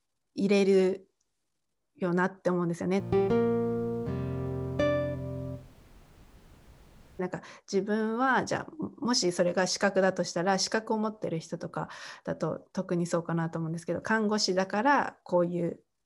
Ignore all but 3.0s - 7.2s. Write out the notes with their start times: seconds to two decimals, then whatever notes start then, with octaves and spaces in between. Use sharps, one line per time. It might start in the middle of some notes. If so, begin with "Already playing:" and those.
Already playing: A#2 F3
3.12 G3 G4
3.30 A#3 A#4
4.06 F2 C3 G3 A#3
4.79 D4 D5